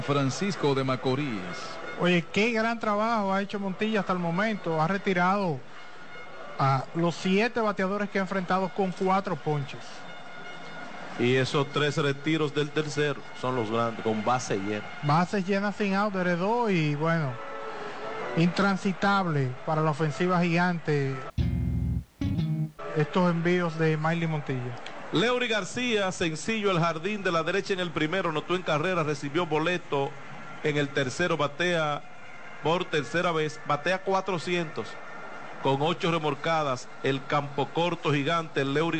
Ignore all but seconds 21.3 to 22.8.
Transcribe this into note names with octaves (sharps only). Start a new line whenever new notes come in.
B1 E2 A2 F3
E1 G2 C#4
D3 D#3 A3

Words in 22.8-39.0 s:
estos envíos de Miley Montilla. Leury García, sencillo el jardín de la derecha en el primero, notó en carrera, recibió boleto en el tercero, batea por tercera vez, batea 400 con ocho remorcadas, el campo corto gigante, Leury